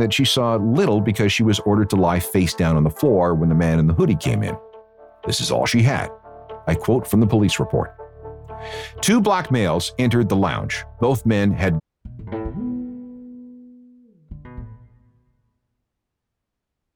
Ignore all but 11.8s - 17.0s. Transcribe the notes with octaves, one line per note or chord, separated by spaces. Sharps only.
B2
A2
F#2
A2
B2
B3
D3
D3
B2
A2